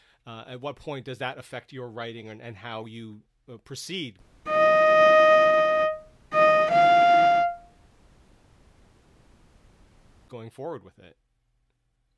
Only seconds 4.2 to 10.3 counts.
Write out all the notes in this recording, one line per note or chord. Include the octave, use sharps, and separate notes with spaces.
D#5
D#5
F5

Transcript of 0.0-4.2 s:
Uh, at what point does that affect your writing and, and how you uh, proceed